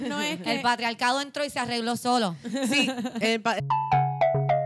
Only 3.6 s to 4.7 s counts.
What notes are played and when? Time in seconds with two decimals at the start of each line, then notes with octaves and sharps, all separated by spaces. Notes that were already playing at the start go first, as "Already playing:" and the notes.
Already playing: C#3
3.70 A5 B5
3.92 C#3 F#5 G#5
4.21 E5 F#5
4.34 C#3
4.49 D#5 F5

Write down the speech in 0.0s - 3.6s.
no es que. El patriarcado entró y se arregló solo. Sí, el pa-